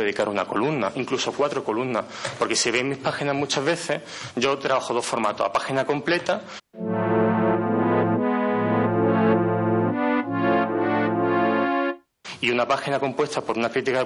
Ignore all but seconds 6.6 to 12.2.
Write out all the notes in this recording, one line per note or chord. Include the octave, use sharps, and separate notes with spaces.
A2 F3 F#3 A3
G#3 B3
G#3 B3
A2 F3
A3 C#4
B3 D4
A2 F3 C#4 F4
D4 F#4
C#4 F4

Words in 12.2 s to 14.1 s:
y una página compuesta por una crítica de